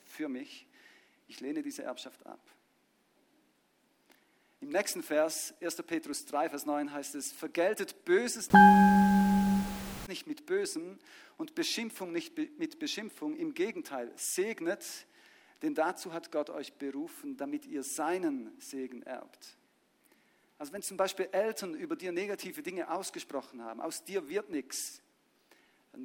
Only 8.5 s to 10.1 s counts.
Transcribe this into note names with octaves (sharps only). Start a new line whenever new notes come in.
G3 G#5 G6